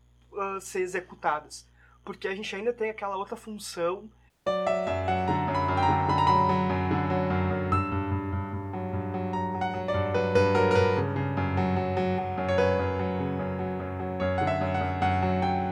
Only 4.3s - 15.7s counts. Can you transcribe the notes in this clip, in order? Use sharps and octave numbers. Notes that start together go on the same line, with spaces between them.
F#3 D5
F#3 E5
F#2 E5
F#3 F#5
D3 A#5
F#2
B5
F#2
G5
A#5
D3
D3 B5
A#5
F#3 B5
F#3
F#2
D3
F#3
F#2
F#2
G2 E6
G2
G2
G2
G2
F#3
G2
F#3
F#3 A#5
F#3
F#5
F#3
D5
G2
F#3 B4
G2 B4
F#3 A#4
A#4
G2 B4
C#3
C#3
F#2
F#3
F#3
F#3
F#3
F#2
C#5
F#2 B4
F#2
F#3
C#3
F#2
F#3
F#2
F#3
F#2 C#5
D3 F#5
E5
F#2
F#5
F#2
F#2 F#5
F#3
F#3 G5